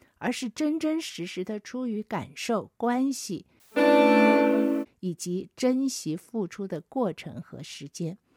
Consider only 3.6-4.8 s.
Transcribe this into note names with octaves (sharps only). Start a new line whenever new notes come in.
A3 C#4 D4 E4 B4 D5